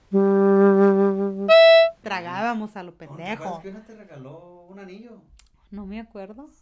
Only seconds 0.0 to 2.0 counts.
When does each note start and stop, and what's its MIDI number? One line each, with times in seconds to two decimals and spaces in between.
0.12 1.47 55
1.50 1.82 76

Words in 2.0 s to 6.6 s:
tragábamos a lo ¿No te pendejo. acuerdas que una te regaló un anillo? No me acuerdo.